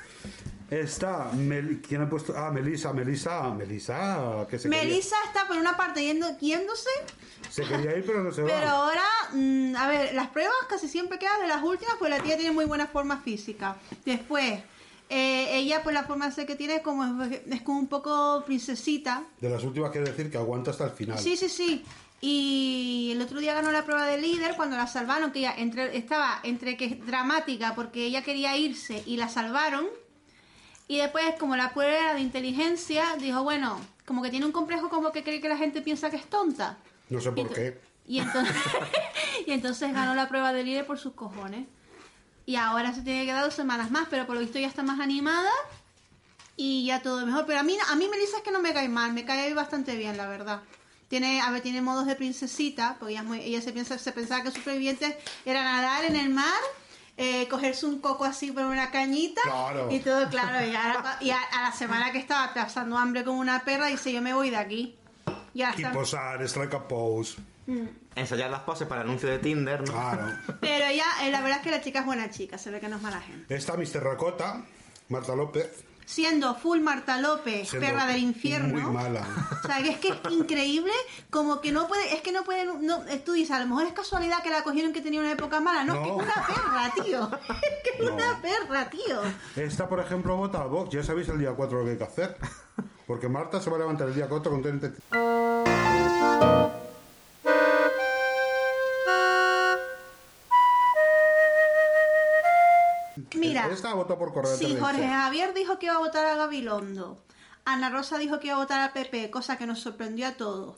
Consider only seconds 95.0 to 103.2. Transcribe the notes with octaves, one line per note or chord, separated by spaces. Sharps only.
A#3 F6 B6
A#1 F4
D2 A5
A#3 D4
F2 B2 D#5
D4 D#4 B4 C5
G5
F#4 F6 F#6
B5
D#5
F5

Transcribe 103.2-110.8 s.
Mira, Esta votó por correo Sí. Jorge Javier dijo que iba a votar a Gabilondo. Ana Rosa dijo que iba a votar a PP, cosa que nos sorprendió a todos,